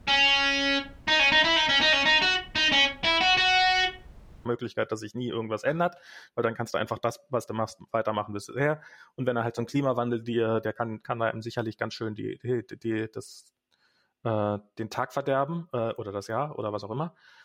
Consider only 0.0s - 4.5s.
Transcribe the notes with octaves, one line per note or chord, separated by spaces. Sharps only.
C#4
D#4
C#4
D#4
E4
D#4
C#4
D#4
C#4
D#4
F#4
D#4
C#4
E4
F#4
F#4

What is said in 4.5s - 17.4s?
Möglichkeit, dass sich nie irgendwas ändert, weil dann kannst du einfach das, was du machst, weitermachen bisher. Und wenn er halt so ein Klimawandel dir, der kann, kann da eben sicherlich ganz schön die, die, die das, äh, den Tag verderben äh, oder das Jahr oder was auch immer.